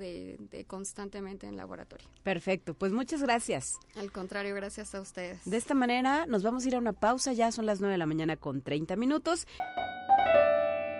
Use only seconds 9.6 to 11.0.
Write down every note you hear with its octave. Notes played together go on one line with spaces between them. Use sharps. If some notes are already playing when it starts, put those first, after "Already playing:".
Already playing: F#5
F#5
G5
F#5
E5
D5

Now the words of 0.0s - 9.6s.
de, constantemente en laboratorio. Perfecto, pues muchas gracias. Al contrario, gracias a ustedes. De esta manera nos vamos a ir a una pausa, ya son las 9 de la mañana con 30 minutos